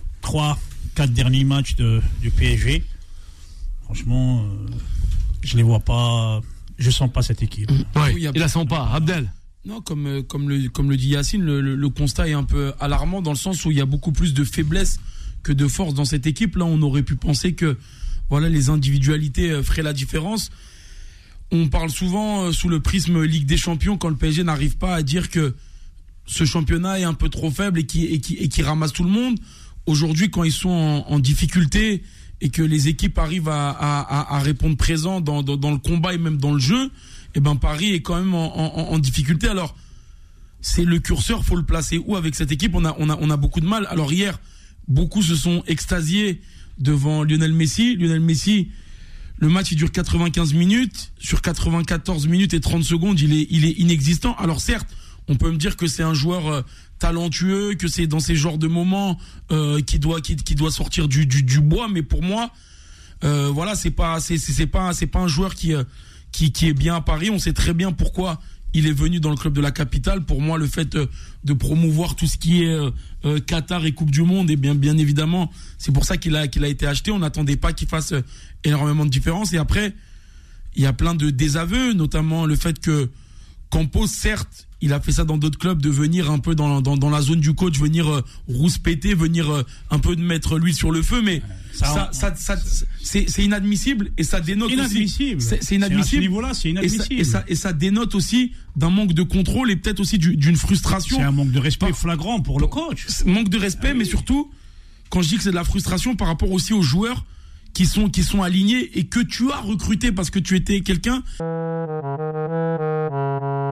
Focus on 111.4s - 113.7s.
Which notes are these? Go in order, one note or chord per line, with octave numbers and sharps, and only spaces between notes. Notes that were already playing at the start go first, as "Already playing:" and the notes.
Already playing: E3
D#3
C#3
D#3
D#3
E3
D#3
C#3
C#3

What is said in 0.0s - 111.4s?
trois quatre derniers matchs de, du PSG, franchement, euh, je les vois pas. Je sens pas cette équipe. Ouais, Oui, il la sent pas. Abdel. Non, comme, euh, comme, le, comme le dit Yacine, le, le- le constat est un peu alarmant dans le sens où il y a beaucoup plus de faiblesse que de force dans cette équipe. Là, on aurait pu penser que voilà, les individualités feraient la différence. On parle souvent euh, sous le prisme Ligue des Champions quand le PSG n'arrive pas à dire que ce championnat est un peu trop faible et qui, ramasse tout le monde. Aujourd'hui, quand ils sont en, difficulté et que les équipes arrivent à, répondre présent dans, le combat et même dans le jeu, et ben Paris est quand même en, difficulté. Alors, c'est le curseur, faut le placer où avec cette équipe? On a, on a beaucoup de mal. Alors hier, beaucoup se sont extasiés devant Lionel Messi. Lionel Messi, le match il dure 95 minutes. Sur 94 minutes et 30 secondes, il est, il est inexistant. Alors certes, on peut me dire que c'est un joueur euh, talentueux, que c'est dans ces genres de moments euh, qui doit, qui, qui doit sortir du, du, du bois. Mais pour moi, euh, voilà, c'est pas, c'est, pas, c'est pas un joueur qui, euh, qui, qui est bien à Paris. On sait très bien pourquoi il est venu dans le club de la capitale. Pour moi, le fait euh, de promouvoir tout ce qui est euh, euh, Qatar et Coupe du Monde, et bien, bien évidemment, c'est pour ça qu'il a, qu'il a été acheté. On n'attendait pas qu'il fasse énormément de différence. Et après, il y a plein de désaveux, notamment le fait que Campos, certes, il a fait ça dans d'autres clubs, de venir un peu dans, dans, dans la zone du coach, venir euh, rouspéter, venir euh, un peu de mettre l'huile sur le feu, mais ça, ça, ça, c'est c'est inadmissible et ça dénote Inadmissible. aussi. C'est- C'est à ce inadmissible. niveau-là, c'est inadmissible. et, ça, et ça dénote aussi d'un manque de contrôle et peut-être aussi du- d'une frustration. C'est un manque de respect flagrant pour le coach. Manque de respect, mais surtout, quand je dis que c'est de la frustration par rapport aussi aux joueurs qui sont, qui sont alignés et que tu as recruté parce que tu étais quelqu'un